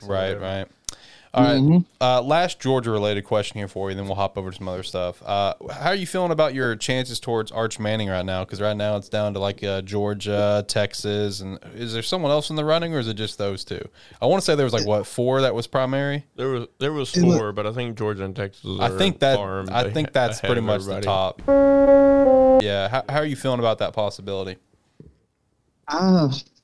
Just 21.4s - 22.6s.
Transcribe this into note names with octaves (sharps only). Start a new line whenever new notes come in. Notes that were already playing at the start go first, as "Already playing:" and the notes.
C#4
C#4
C4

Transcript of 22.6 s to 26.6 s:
Yeah. How, how are you feeling about that possibility? Uh,